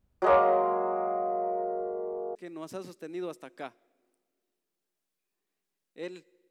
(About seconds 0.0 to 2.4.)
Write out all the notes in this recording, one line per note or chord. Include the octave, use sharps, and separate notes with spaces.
F#3 G#3 A#3